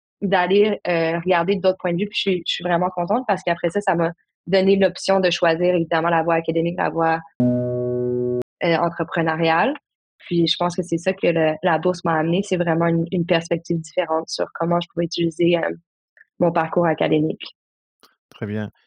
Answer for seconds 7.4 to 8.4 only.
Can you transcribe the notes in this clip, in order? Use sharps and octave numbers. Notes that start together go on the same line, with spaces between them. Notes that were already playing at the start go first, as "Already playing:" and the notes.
Already playing: B2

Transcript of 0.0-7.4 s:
d'aller euh, regarder d'autres points de vue. Puis je suis, je suis vraiment contente parce qu'après ça, ça m'a donné l'option de choisir évidemment la voie académique, la voie